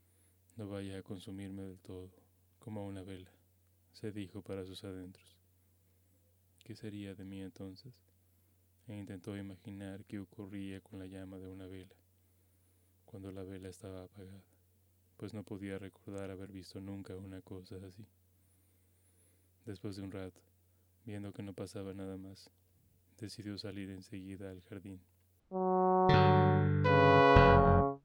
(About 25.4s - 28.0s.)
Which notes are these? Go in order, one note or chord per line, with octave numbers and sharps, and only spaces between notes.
F#3
G2 D3
C#3 B4
F1 F#2